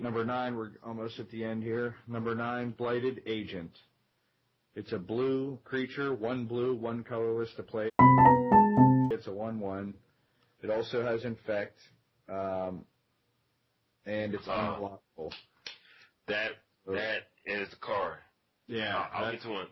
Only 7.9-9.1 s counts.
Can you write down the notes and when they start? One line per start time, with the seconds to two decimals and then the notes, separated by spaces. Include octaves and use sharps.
7.99 C3 B5
8.18 A5
8.25 B3 A#5
8.51 G#3 A5
8.77 C3 A5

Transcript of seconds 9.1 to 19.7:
It's a one-one. It also has infect, um, and it's Oh. unblockable. That that is the card. Yeah, I'll, I'll get to one.